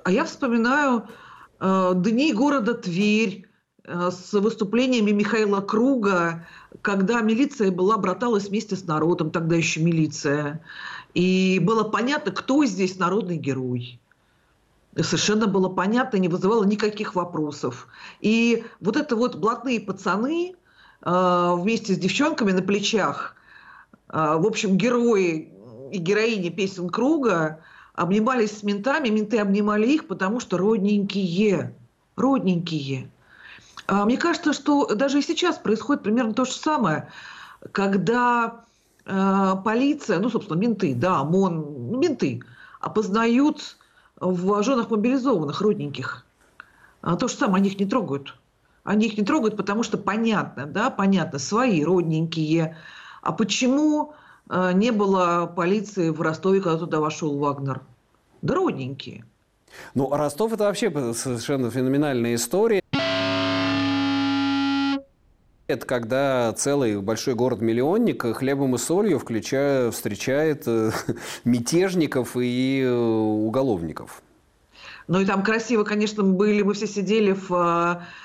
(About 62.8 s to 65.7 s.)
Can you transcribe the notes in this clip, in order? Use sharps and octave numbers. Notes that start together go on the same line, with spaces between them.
C#4 E5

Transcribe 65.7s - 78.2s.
Это когда целый большой город-миллионник хлебом и солью включая, встречает э, мятежников и э, уголовников. Ну и там красиво, конечно, были, мы все сидели в,